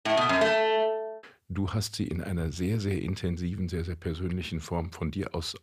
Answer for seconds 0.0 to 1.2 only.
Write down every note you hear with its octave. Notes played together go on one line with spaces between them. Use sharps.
A2
B2
F#2
A3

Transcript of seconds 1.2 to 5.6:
Du hast sie in einer sehr, sehr intensiven, sehr, sehr persönlichen Form von dir aus